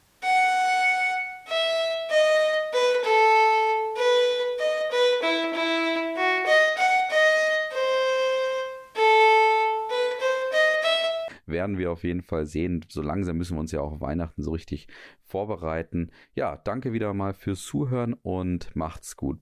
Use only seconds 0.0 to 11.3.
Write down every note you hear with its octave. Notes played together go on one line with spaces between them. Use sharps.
F#5
E5
D#5
B4
A4
B4
D#5
B4
E4
E4
F#4
D#5
F#5
D#5
C5
A4
B4
C5
D#5
E5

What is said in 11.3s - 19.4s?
werden wir auf jeden Fall sehen. So langsam müssen wir uns ja auch Weihnachten so richtig vorbereiten. Ja, danke wieder mal fürs Zuhören und macht's gut.